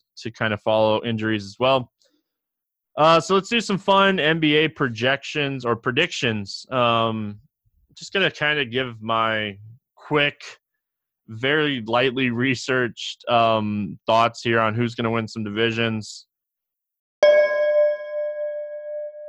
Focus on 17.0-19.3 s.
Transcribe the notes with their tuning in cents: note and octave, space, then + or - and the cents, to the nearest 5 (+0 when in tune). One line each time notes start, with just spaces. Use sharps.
D5 +25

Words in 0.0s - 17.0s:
to kind of follow injuries as well. Uh, so let's do some fun NBA projections or predictions. Um, just gonna kind of give my quick, very lightly researched um, thoughts here on who's gonna win some divisions.